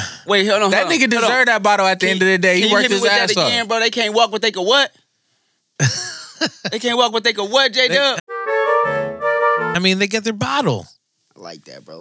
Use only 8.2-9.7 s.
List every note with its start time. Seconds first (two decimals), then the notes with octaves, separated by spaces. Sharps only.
8.29 G4 A#4
8.47 A4 C#5
8.66 A#4 D5
8.84 E2 D3 F3 A3 A4 C#5
9.21 A#4 D5
9.39 A#4 D5
9.58 E3 A#3 F4 A4